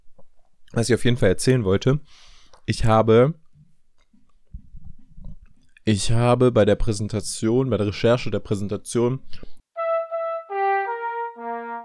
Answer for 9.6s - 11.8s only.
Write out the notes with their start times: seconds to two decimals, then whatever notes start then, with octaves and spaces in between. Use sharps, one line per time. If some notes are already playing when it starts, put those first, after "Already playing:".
9.77 E5
10.12 E5
10.50 G4
10.87 A#4
11.38 A#3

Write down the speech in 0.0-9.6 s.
Was ich auf jeden Fall erzählen wollte, ich habe, ich habe bei der Präsentation, bei der Recherche der Präsentation